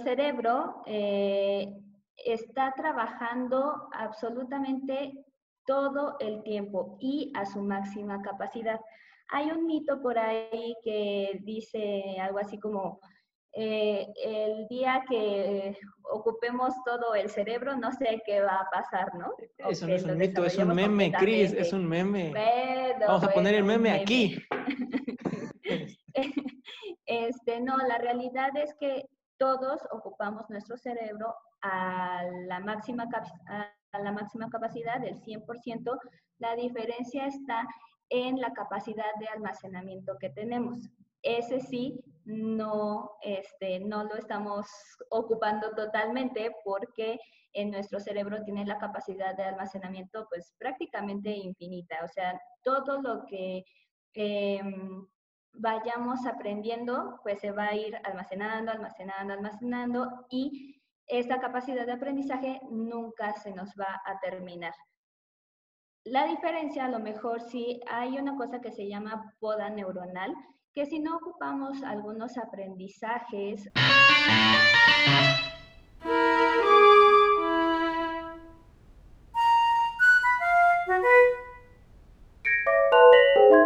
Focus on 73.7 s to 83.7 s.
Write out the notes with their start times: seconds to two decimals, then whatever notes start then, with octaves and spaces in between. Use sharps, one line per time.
73.77 C2
73.89 C#5
74.09 D4
74.29 A2
74.53 D5
74.74 A#4
74.88 D4
75.07 C#3
75.19 E5
76.04 E4 A#4
76.63 G#4 D6
77.39 E4
79.35 A#5
80.00 F#6
80.23 B5
80.40 F5
80.87 F#4
81.02 B4
82.45 G#6 A#6 C#7 D7
82.66 C#5 E5 D6 A#6
82.92 B4 E5 A5 C6 F#6 F7
83.12 C#5 A#6 B6 F7 F#7
83.36 G#4 A#4 C5 G5
83.50 D#4 E5 C6 G#6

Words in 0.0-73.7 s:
cerebro eh, está trabajando absolutamente todo el tiempo y a su máxima capacidad. Hay un mito por ahí que dice algo así como, eh, el día que ocupemos todo el cerebro, no sé qué va a pasar, ¿no? Eso no es un mito, es un meme, Cris, es un meme. Vamos a poner el meme, aquí. este, no, la realidad es que todos ocupamos nuestro cerebro a la máxima, capacidad del 100%, la diferencia está en la capacidad de almacenamiento que tenemos. Ese sí, no, este, no lo estamos ocupando totalmente porque en nuestro cerebro tiene la capacidad de almacenamiento pues prácticamente infinita. O sea, todo lo que em, vayamos aprendiendo pues se va a ir almacenando, almacenando, almacenando y esta capacidad de aprendizaje nunca se nos va a terminar. La diferencia, a lo mejor sí hay una cosa que se llama poda neuronal, que si no ocupamos algunos aprendizajes